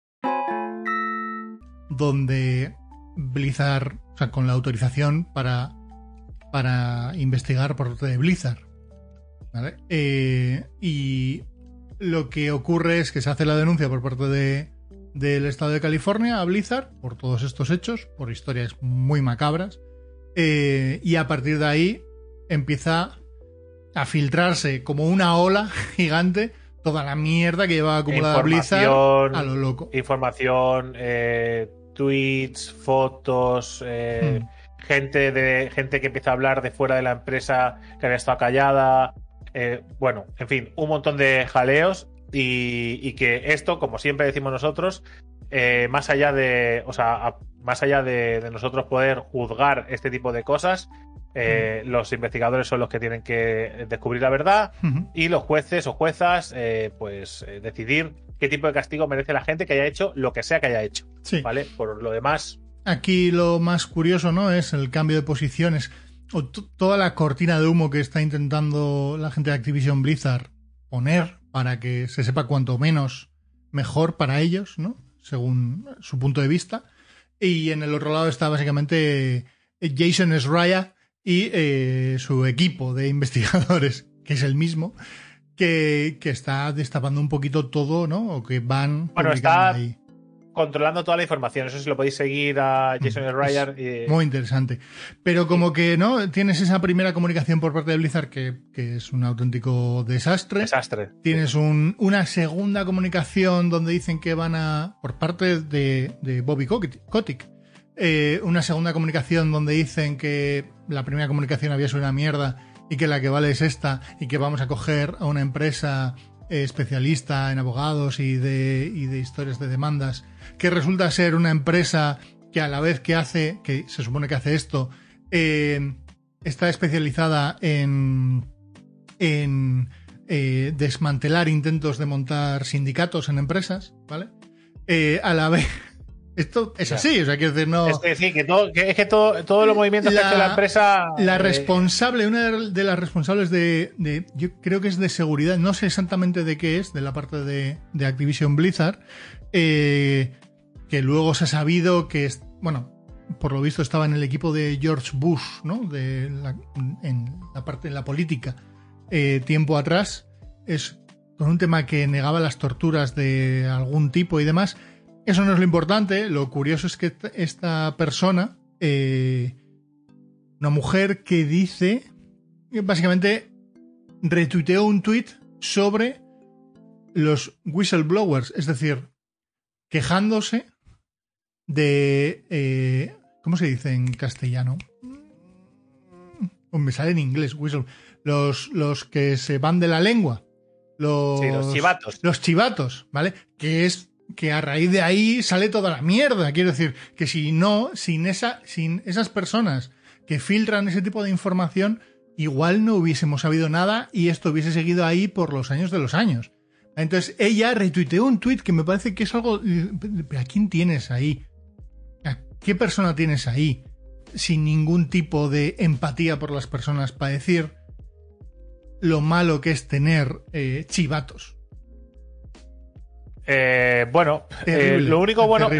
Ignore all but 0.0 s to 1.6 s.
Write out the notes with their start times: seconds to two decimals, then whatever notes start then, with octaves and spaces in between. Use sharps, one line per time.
0.24 C4 F#4 C5 C#5 G#5 B5
0.48 A3 F4
0.86 E6 A#6 B6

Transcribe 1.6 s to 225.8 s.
donde Blizzard, o sea, con la autorización para, para investigar por parte de Blizzard. ¿vale? Eh, y lo que ocurre es que se hace la denuncia por parte de, del estado de California a Blizzard por todos estos hechos, por historias muy macabras. eh, y a partir de ahí empieza a filtrarse como una ola gigante toda la mierda que lleva acumulada Blizzard Información. a lo loco. información, eh, tweets, fotos, eh, gente de gente que empieza a hablar de fuera de la empresa que había estado callada. eh, bueno, en fin, un montón de jaleos y, y que esto, como siempre decimos nosotros, eh, más allá de, o sea, más allá de, de nosotros poder juzgar este tipo de cosas, eh, los investigadores son los que tienen que descubrir la verdad y los jueces o juezas, eh, pues eh, decidir qué tipo de castigo merece la gente que haya hecho lo que sea que haya hecho, Sí. ¿vale? Por lo demás, Aquí lo más curioso, ¿no? Es el cambio de posiciones. O toda la cortina de humo que está intentando la gente de Activision Blizzard poner para que se sepa cuanto menos mejor para ellos, ¿no? Según su punto de vista. Y en el otro lado está básicamente Jason Schreier y eh, su equipo de investigadores, que es el mismo, que, que está destapando un poquito todo, ¿no? O que van Bueno, está- ahí. controlando toda la información. Eso sí lo podéis seguir a Jason Mm, Ryder. y- Muy interesante. Pero como que, ¿no? Tienes esa primera comunicación por parte de Blizzard que, que es un auténtico desastre. Desastre. Tienes un- una segunda comunicación donde dicen que van a, por parte de, de Bobby Kotick, eh, una segunda comunicación donde dicen que la primera comunicación había sido una mierda y que la que vale es esta y que vamos a coger a una empresa eh, especialista en abogados y de, y de historias de demandas que resulta ser una empresa que a la vez que hace, que se supone que hace esto, eh, está especializada en, en eh, desmantelar intentos de montar sindicatos en empresas, ¿vale? A la vez, esto es así, o sea, quiero decir, no... Es decir, que, todo, que es que todo, todos los movimientos que La- hace la empresa. La eh, responsable, una de- de las responsables de, de- yo creo que es de seguridad, no sé exactamente de qué es, de la parte de, de Activision Blizzard, eh, que luego se ha sabido que, es, bueno, por lo visto estaba en el equipo de George Bush, ¿no? De la, en la parte de la política, eh, tiempo atrás, es con un tema que negaba las torturas de algún tipo y demás. Eso no es lo importante, lo curioso es que esta- persona, eh, una mujer que dice, que básicamente retuiteó un tweet sobre los whistleblowers, es decir, quejándose de... eh, ¿Cómo se dice en castellano? Oh, me sale en inglés, whistle. Los, los que se van de la lengua. Los, Sí, los chivatos. Los chivatos, ¿vale? Que es que a raíz de ahí sale toda la mierda. Quiero decir, que si no, sin esa, sin esas personas que filtran ese tipo de información, igual no hubiésemos sabido nada y esto hubiese seguido ahí por los años de los años. Entonces ella retuiteó un tweet que me parece que es algo. ¿Pero a quién tienes ahí? ¿A qué persona tienes ahí? Sin ningún tipo de empatía por las personas para decir lo malo que es tener eh, chivatos. Eh, bueno, Terrible, eh, lo único bueno, terrible.